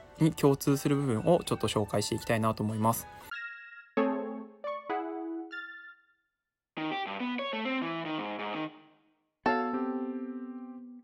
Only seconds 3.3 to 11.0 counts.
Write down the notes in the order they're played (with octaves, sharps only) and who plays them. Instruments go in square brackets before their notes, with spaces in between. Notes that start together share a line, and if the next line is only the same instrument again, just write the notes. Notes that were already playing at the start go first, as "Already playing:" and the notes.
[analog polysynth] F6 G#6 A#6 E7
A3 C4 G#4 A4 C#5
D5 C#6
E4 G#4 F#5
F6 A6
[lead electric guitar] D#3
G4
G2
B3
C#5
A3
C4
E3
D#3
G#2
G#2
D#3
[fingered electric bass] B3 [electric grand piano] F#4 C#5 F5 [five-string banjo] A4
[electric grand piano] C4 G4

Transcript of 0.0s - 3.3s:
に共通する部分をちょっと紹介していきたいなと思います。